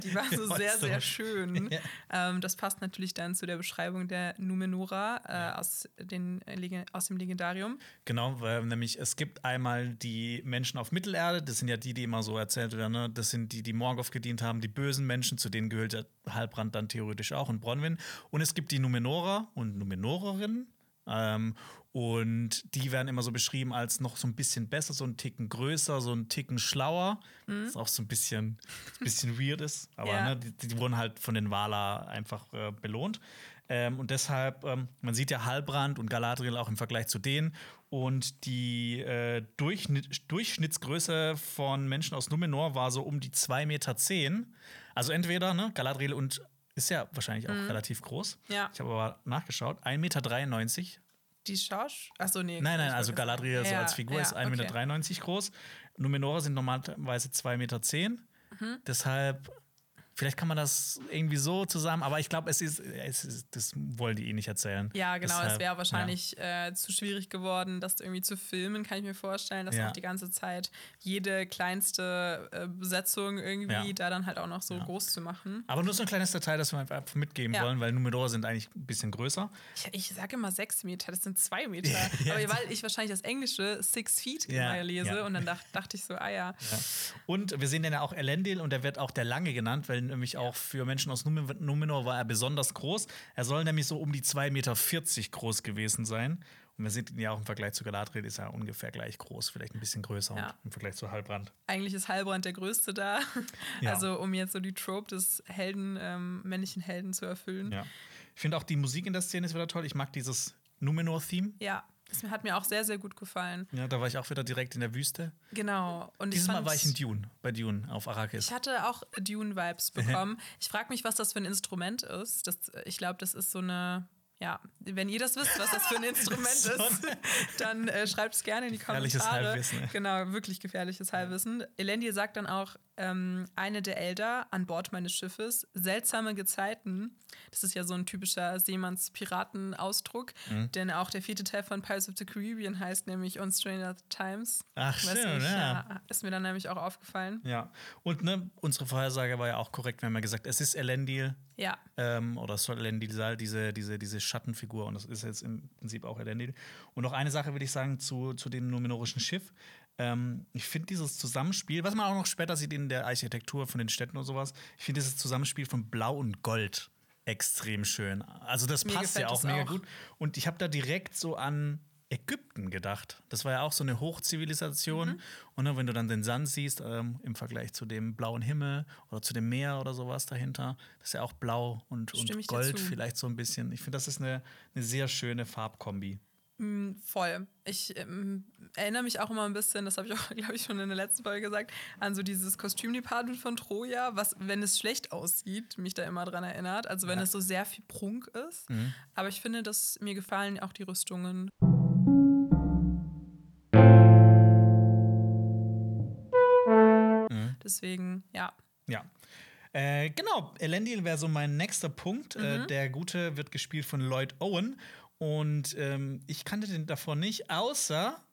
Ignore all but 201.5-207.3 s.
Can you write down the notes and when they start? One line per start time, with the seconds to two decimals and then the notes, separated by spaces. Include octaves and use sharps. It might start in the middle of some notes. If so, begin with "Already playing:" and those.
201.62 C3 D#3 E3 F#3
202.07 C#4
202.51 C2 D#3 F3 D4
203.74 A2 F3 C4
206.33 B4
206.67 A3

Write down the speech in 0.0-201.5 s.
Die waren so sehr, sehr schön. Ähm, das passt natürlich dann zu der Beschreibung der Numenora äh, ja. aus, den, äh, aus dem Legendarium. Genau, weil nämlich es gibt einmal die Menschen auf Mittelerde, das sind ja die, die immer so erzählt werden, ne? das sind die, die Morgoth gedient haben, die bösen Menschen, zu denen gehört der Halbrand dann theoretisch auch und Bronwyn. Und es gibt die Numenora und Numenorerinnen. Ähm, und die werden immer so beschrieben als noch so ein bisschen besser, so ein Ticken größer, so ein Ticken schlauer. Mhm. Was auch so ein bisschen, ein bisschen weird ist. Aber ja. ne, die, die, wurden halt von den Wala einfach äh, belohnt. Ähm, und deshalb, ähm, man sieht ja Halbrand und Galadriel auch im Vergleich zu denen. Und die äh, Durchschnitt, Durchschnittsgröße von Menschen aus Numenor war so um die 2,10 Meter. Also entweder ne, Galadriel und ist ja wahrscheinlich auch mhm. relativ groß. Ja. Ich habe aber nachgeschaut. 1,93 Meter. Die Schausch? Achso, nee. Nein, nein, also Galadriel ja, so als Figur ja, ist 1,93 okay. Meter groß. Numenora sind normalerweise 2,10 Meter. Mhm. Deshalb Vielleicht kann man das irgendwie so zusammen, aber ich glaube, es ist, es ist, das wollen die eh nicht erzählen. Ja, genau. Deshalb, es wäre wahrscheinlich ja. äh, zu schwierig geworden, das irgendwie zu filmen, kann ich mir vorstellen, dass ja. auch die ganze Zeit jede kleinste äh, Besetzung irgendwie ja. da dann halt auch noch so groß zu machen. Aber nur so ein kleines Detail, das wir einfach mitgeben wollen, weil Numedor sind eigentlich ein bisschen größer. Ich, ich sage immer sechs Meter, das sind zwei Meter. aber weil ich wahrscheinlich das Englische Six Feet immer lese und dann dachte, dachte ich so, ah ja. Und wir sehen dann ja auch Elendil und der wird auch der Lange genannt, weil nämlich auch für Menschen aus Numenor war er besonders groß. Er soll nämlich so um die 2,40 Meter groß gewesen sein. Und wir sehen ihn ja auch im Vergleich zu Galadriel ist er ungefähr gleich groß, vielleicht ein bisschen größer ja. im Vergleich zu Halbrand. Eigentlich ist Halbrand der Größte da. Ja. Also um jetzt so die Trope des Helden, ähm, männlichen Helden zu erfüllen. Ja. Ich finde auch die Musik in der Szene ist wieder toll. Ich mag dieses Numenor-Theme. Ja. Das hat mir auch sehr, sehr gut gefallen. Ja, da war ich auch wieder direkt in der Wüste. Genau. Und Dieses Mal war ich in Dune, bei Dune auf Arrakis. Ich hatte auch Dune-Vibes bekommen. ich frage mich, was das für ein Instrument ist. Das, ich glaube, das ist so eine ja, wenn ihr das wisst, was das für ein Instrument ist, dann äh, schreibt es gerne in die Kommentare. Gefährliches Halbwissen. Genau, wirklich gefährliches Halbwissen. Elendil sagt dann auch, ähm, eine der Elder an Bord meines Schiffes, seltsame Gezeiten. Das ist ja so ein typischer Seemanns-Piraten-Ausdruck, mhm. denn auch der vierte Teil von Pirates of the Caribbean heißt nämlich On Stranger Times. Ach, schön, ja. ja. Ist mir dann nämlich auch aufgefallen. Ja, und ne, unsere Vorhersage war ja auch korrekt, wir haben ja gesagt, es ist Elendil. Ja. Ähm, oder es soll Elendil sein, diese, diese, diese Schattenfigur, und das ist jetzt im Prinzip auch Elendil. Und noch eine Sache will ich sagen zu, zu dem numenorischen Schiff. Ähm, ich finde dieses Zusammenspiel, was man auch noch später sieht in der Architektur von den Städten und sowas, ich finde dieses Zusammenspiel von Blau und Gold extrem schön. Also das Mir passt ja auch mega auch. gut. Und ich habe da direkt so an Ägypten gedacht. Das war ja auch so eine Hochzivilisation. Mhm. Und dann, wenn du dann den Sand siehst, ähm, im Vergleich zu dem blauen Himmel oder zu dem Meer oder sowas dahinter, das ist ja auch blau und, und Gold vielleicht so ein bisschen. Ich finde, das ist eine, eine sehr schöne Farbkombi. Mm, voll. Ich ähm, erinnere mich auch immer ein bisschen, das habe ich auch, glaube ich, schon in der letzten Folge gesagt, an so dieses Kostümdepartment von Troja, was, wenn es schlecht aussieht, mich da immer dran erinnert. Also wenn ja. es so sehr viel Prunk ist. Mhm. Aber ich finde, dass mir gefallen auch die Rüstungen.